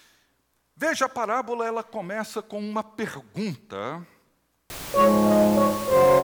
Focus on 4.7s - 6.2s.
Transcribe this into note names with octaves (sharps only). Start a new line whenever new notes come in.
G#2 F3 G#3 C#5
D#5
C#5
F#2 C#3 F#3 C5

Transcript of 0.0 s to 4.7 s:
Veja, a parábola ela começa com uma pergunta